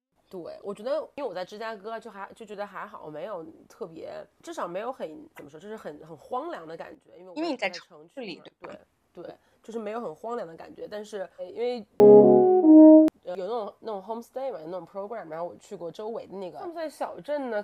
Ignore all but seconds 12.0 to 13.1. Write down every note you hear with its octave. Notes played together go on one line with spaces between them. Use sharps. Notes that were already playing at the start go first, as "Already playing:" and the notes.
Already playing: C#3 G#3 B3 G#4
F#4
D#4